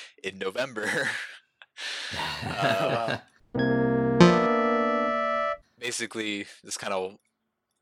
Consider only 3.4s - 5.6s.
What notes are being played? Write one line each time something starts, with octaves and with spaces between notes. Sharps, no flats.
C2 C3 A#3 G#6
F3 B3 D4 D5 E5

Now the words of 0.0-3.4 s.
in November. wow.